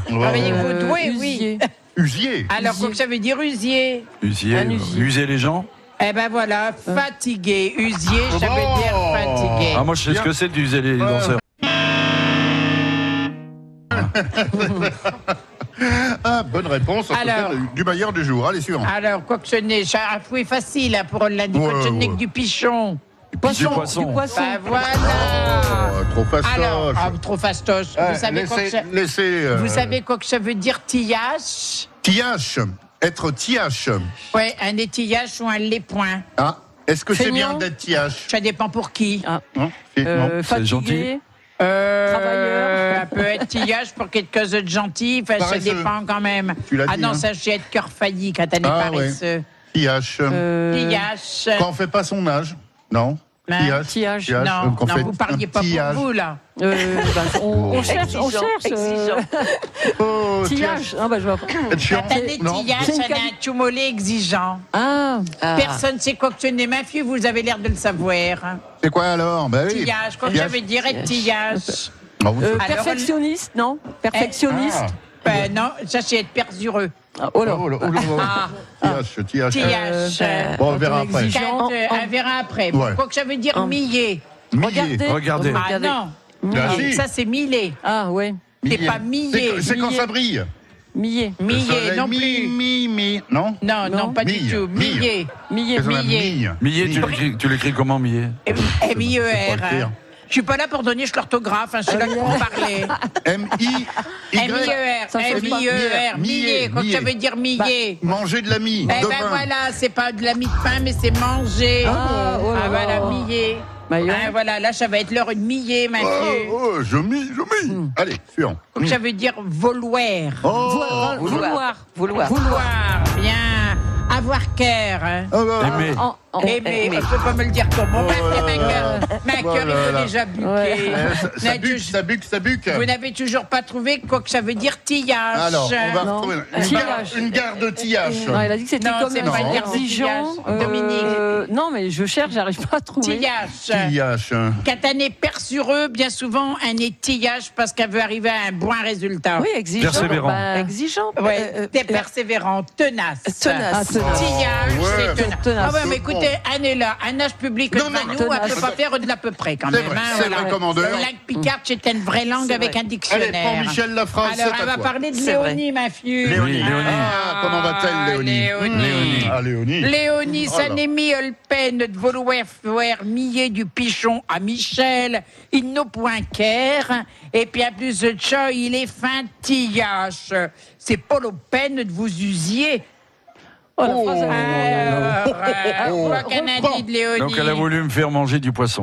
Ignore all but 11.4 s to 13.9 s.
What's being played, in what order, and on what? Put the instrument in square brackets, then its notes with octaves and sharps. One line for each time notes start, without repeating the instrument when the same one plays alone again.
[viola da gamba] D#3 B3 [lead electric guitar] C#4 E5